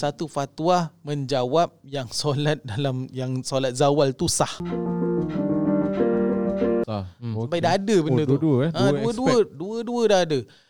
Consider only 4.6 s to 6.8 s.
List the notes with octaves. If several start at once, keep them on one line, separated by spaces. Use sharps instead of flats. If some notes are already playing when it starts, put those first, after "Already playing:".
Already playing: F3
A#3 F4
F3
A#3 F4
D#3
G3 D4
D#3
G3 D4
G3
A#3 F4
G3
A#3 F4
G3
A#3 F4